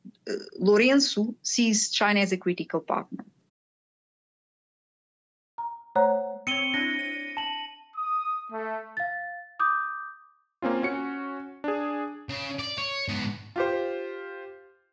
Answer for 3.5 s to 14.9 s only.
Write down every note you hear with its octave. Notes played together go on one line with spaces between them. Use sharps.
A#5
A3 C5 C#5 F#5 A#5 F#6
C4 C#5 C#7 D#7 G7
D4 E4 A#6 D#7
D#7
A5 F#7
D#6
A3
F5 A6
D6 D#6 G6
A#3 C4 C#4 F4
C#4 F#4 C#7
D4 G#4
C#3
D5
C#5
G#2 B3
F4 G4 C5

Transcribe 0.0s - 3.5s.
uh, Lourenço sees China as a critical partner.